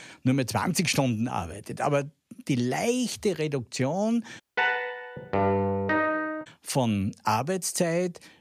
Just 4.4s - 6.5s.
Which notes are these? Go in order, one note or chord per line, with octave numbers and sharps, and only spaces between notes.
B4 F#5 A5 A#5
G2
D#4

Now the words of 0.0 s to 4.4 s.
nur mehr 20 Stunden arbeitet. Aber die leichte Reduktion